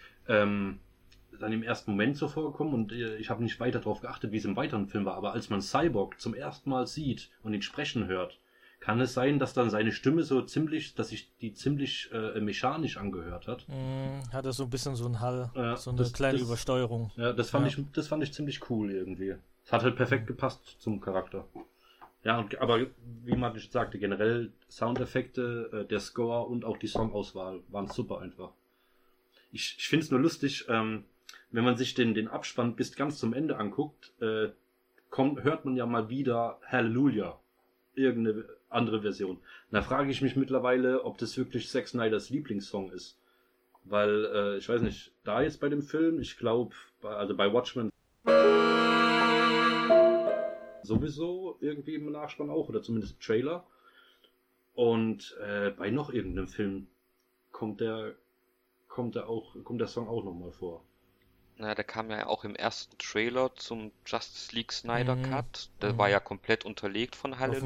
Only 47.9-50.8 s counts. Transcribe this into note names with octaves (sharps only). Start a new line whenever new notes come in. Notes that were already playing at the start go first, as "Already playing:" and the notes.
E3 A#3 C#5 D#5
G#4
A#5
F4 E5
C5 D#5